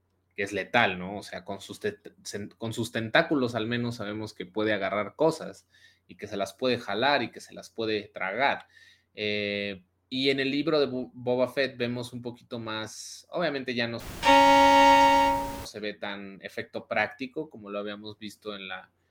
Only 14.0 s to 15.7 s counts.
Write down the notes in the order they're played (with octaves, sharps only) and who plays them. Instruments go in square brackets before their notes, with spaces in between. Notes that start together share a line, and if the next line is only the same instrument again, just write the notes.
[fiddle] C#4 A#5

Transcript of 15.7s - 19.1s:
se ve tan efecto práctico como lo habíamos visto en la,